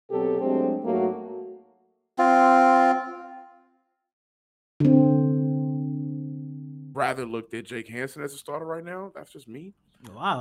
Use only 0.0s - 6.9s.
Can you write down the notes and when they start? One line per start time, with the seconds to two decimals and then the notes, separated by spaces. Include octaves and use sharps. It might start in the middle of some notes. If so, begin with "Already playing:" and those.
0.11 B2 F#3 C4 G4 A4
0.41 F#3 G#3 A3 C4 D4 G4
0.85 G#2 F#3 A3 A#3 F#4
2.18 C4 F4
4.80 D3 C4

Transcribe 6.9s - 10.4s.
rather looked at Jake Hansen as a starter right now. That's just me. Wow.